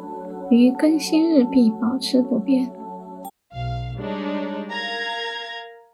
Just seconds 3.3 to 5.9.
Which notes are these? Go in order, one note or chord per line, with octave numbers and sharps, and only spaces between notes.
B1 F5
G3 G#3 D4 D#4 C#5
A#4 F5 A#5 G#6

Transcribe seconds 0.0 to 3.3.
于更新日必保持不变。